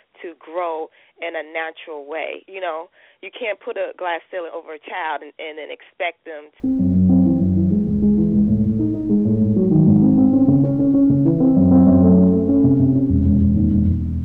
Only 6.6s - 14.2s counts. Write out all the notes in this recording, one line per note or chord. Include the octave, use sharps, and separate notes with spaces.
C4
F#2
F#2
C4
E3
F#2
E3
G#3
C#2
G#3
E3
C#2
A2
A2
D#4
D#4
G#3
A2
G#2
F#3
D#3
G#2
C4
C4
C#4
C#3
C#4
C#4
C#4
C#3
E3
C4
F#2
C4
F#2
A3
C#4
A3
C#4
C3
C3
C#4
E1
E1
E1
D#2
E1
E1